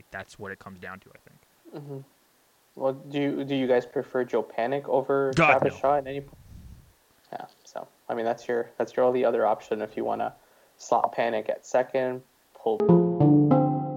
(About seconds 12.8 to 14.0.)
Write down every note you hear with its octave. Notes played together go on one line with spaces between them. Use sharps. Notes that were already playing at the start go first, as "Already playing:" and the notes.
Already playing: A3 G#4
F3
D3
C4